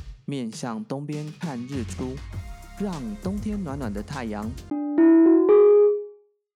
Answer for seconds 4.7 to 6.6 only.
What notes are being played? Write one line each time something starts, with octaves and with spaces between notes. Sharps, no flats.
D4
E4
F#4
G#4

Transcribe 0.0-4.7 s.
面向东边看日出，让冬天暖暖的太阳